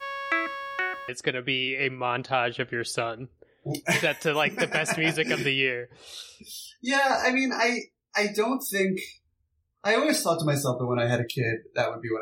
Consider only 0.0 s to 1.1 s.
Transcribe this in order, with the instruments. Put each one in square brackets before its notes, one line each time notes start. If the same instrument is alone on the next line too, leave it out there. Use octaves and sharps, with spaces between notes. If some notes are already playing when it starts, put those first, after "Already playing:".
Already playing: [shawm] C#5
[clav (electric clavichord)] E4
F#4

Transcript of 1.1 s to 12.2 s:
it's gonna be a montage of your son set to like the best music of the year. Yeah, I mean, I I don't think. I always thought to myself that when I had a kid, that would be when